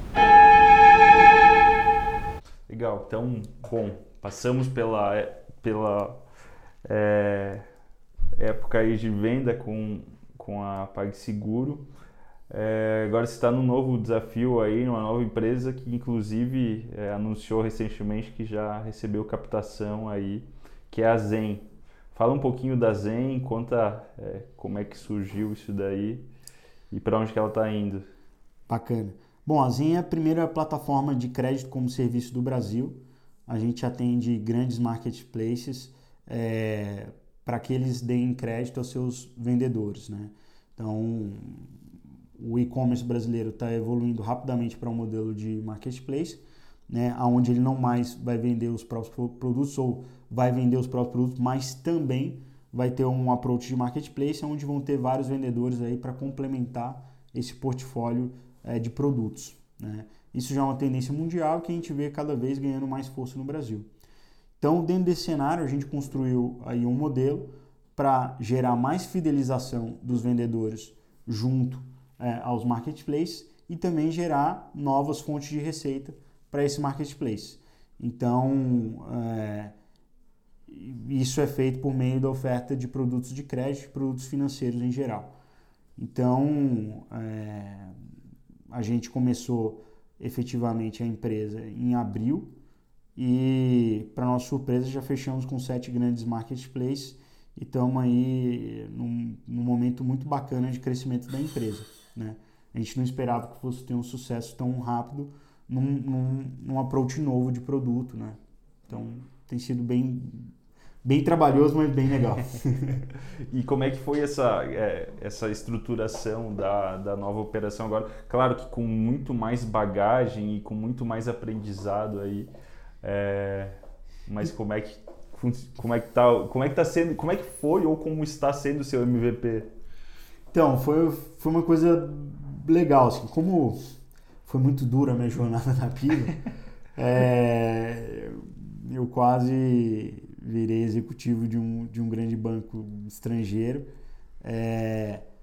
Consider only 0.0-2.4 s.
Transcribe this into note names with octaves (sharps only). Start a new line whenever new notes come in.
A4 G#5